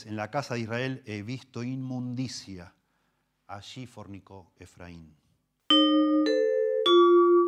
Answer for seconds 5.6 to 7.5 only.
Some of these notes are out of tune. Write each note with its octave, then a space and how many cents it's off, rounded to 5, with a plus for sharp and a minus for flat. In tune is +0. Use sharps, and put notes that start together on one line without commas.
D#4 -35 C#5 -35
A4 +0 C5 -20
F4 +0 D6 -45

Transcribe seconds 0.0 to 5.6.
En la casa de Israel he visto inmundicia. Allí fornicó Efraín